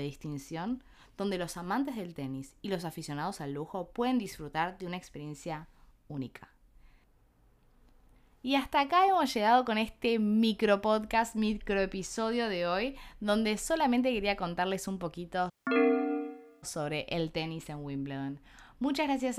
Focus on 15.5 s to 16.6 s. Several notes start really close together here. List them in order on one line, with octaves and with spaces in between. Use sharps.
C4 A#4 D4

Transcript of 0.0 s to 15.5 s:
distinción donde los amantes del tenis y los aficionados al lujo pueden disfrutar de una experiencia única. Y hasta acá hemos llegado con este micro podcast, micro episodio de hoy, donde solamente quería contarles un poquito